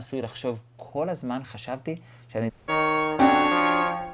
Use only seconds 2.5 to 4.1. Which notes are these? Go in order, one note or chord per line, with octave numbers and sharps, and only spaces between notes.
D#3 C#5
F2 C#4 D4 F#4 C#5 G5
F3